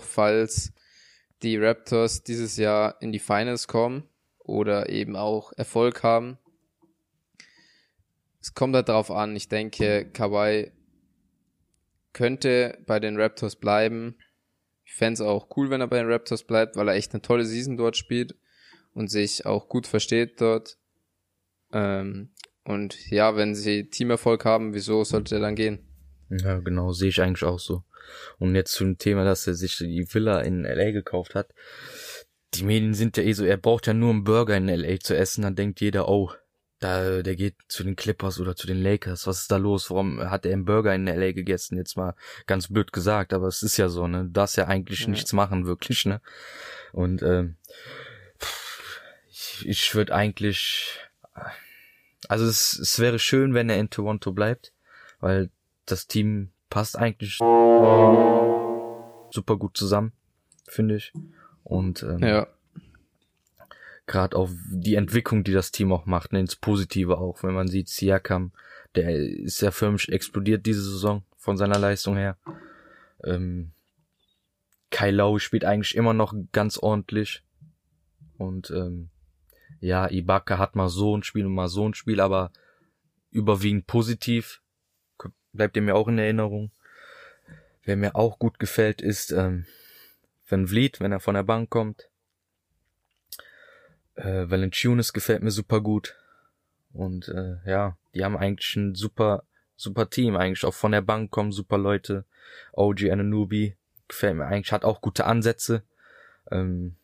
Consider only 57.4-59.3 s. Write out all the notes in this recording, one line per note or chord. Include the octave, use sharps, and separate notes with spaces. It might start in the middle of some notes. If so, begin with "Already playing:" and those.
Already playing: A#2
A2
A#2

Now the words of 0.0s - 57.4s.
falls die Raptors dieses Jahr in die Finals kommen oder eben auch Erfolg haben. Es kommt halt darauf an. Ich denke, Kawhi könnte bei den Raptors bleiben. Ich fände auch cool, wenn er bei den Raptors bleibt, weil er echt eine tolle Season dort spielt und sich auch gut versteht dort. Ähm, und ja, wenn sie Teamerfolg haben, wieso sollte er dann gehen? Ja, genau, sehe ich eigentlich auch so. Und jetzt zum Thema, dass er sich die Villa in LA gekauft hat. Die Medien sind ja eh so, er braucht ja nur einen Burger in LA zu essen, dann denkt jeder, oh, da, der geht zu den Clippers oder zu den Lakers. Was ist da los? Warum hat er einen Burger in LA gegessen? Jetzt mal ganz blöd gesagt, aber es ist ja so, ne? Du darfst ja eigentlich ja. nichts machen, wirklich, ne? Und ähm, ich, ich würde eigentlich also es, es wäre schön, wenn er in Toronto bleibt, weil das Team passt eigentlich